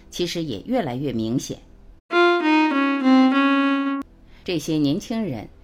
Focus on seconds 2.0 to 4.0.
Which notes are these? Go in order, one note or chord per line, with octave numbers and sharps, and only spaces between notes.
F4
D#4
C#4
C4
C#4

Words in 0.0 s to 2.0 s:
其实也越来越明显。